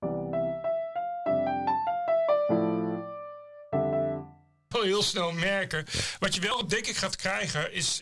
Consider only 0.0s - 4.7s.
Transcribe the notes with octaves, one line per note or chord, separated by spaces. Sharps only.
C2 C3 E3 B3 D5
E5
E5
F5
F2 C3 G3 D4 E5
G5
A5
F5
E5
D5
A2 F3 A3 E4
F2 D3 G3 D4 E5
E5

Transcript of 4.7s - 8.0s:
wel heel snel merken. Wat je wel, denk ik, gaat krijgen... is,